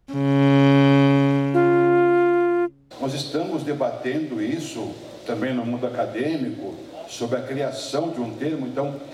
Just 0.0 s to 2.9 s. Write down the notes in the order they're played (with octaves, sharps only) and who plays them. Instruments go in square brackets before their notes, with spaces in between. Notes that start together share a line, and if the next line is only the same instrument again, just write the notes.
[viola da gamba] C#3
[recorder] F4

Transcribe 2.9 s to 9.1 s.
nós estamos debatendo isso também no mundo acadêmico, sobre a criação de um termo, então